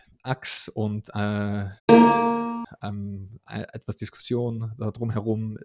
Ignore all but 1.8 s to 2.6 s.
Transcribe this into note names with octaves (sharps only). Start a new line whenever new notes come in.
A#3